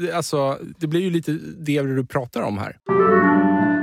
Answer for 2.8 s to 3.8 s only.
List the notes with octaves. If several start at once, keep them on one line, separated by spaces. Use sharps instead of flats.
F#2 G4
A4
G2
F#4
F#2 D4
G2
A2